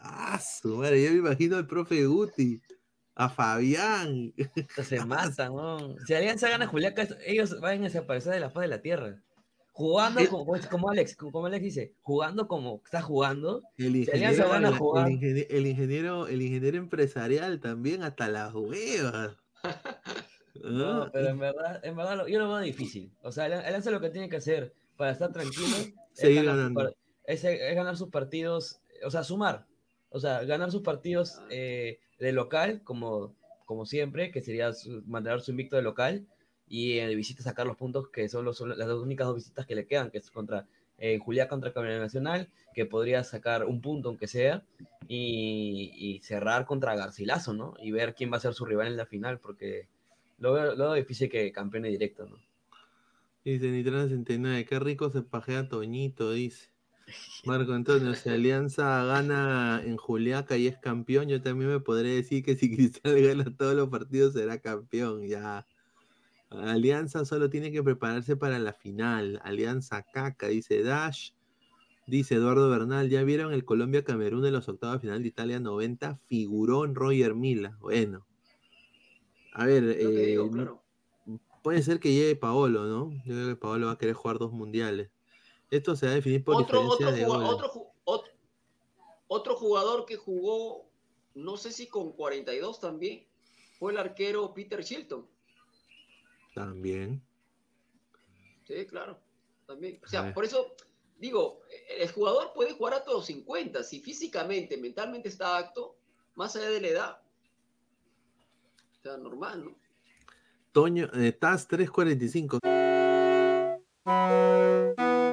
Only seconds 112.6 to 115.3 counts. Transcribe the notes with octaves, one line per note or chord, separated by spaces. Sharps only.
C#3 F#4 E5
F#3 B5
B4
E3 B3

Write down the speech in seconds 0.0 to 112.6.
¡Ah, su madre! Yo me imagino al profe Guti, a Fabián. Se matan, ¿no? Si Alianza gana Juliaca, ellos van a desaparecer de la faz de la tierra. Jugando Eh. como, como Alex, como Alex dice, jugando como está jugando, El Si Alianza ingeniero, van a el, jugar- el ingeniero, el ingeniero empresarial también, hasta las huevas. No, Ah, pero en verdad, en verdad yo lo veo difícil. O sea, Alianza lo que tiene que hacer para estar tranquilo es Seguir ganar, sus ganando. par- es- es ganar sus partidos, o sea, sumar. O sea, ganar sus partidos eh, de local, como, como siempre, que sería su- mantener su invicto de local, y eh, de visita sacar los puntos que son, los, son las dos únicas dos visitas que le quedan, que es contra eh, Julián contra Campeonato Nacional, que podría sacar un punto aunque sea, y, y cerrar contra Garcilaso, ¿no? Y ver quién va a ser su rival en la final, porque lo veo, lo veo difícil que campeone directo, ¿no? Dice Nitrano 69, qué rico se pajea Toñito, dice. Marco Antonio, si Alianza gana en Juliaca y es campeón, yo también me podré decir que si Cristal gana todos los partidos será campeón, ya. Alianza solo tiene que prepararse para la final. Alianza caca, dice Dash. Dice Eduardo Bernal, ¿ya vieron el Colombia-Camerún de los octavos de final de Italia 90? Figurón Roger Mila. Bueno. A ver, digo, eh, claro. Puede ser que llegue Paolo, ¿no? Yo creo que Paolo va a querer jugar dos mundiales. Esto se va a definir por Otro, diferencia otro, de juga- goles. otro, otro, otro jugador que jugó, no sé si con 42 también, fue el arquero Peter Shilton. También. Sí, claro, también. O sea, por eso digo, el jugador puede jugar a todos 50, si físicamente, mentalmente está apto, más allá de la edad. O sea, normal, ¿no? Toño, eh, Taz 345.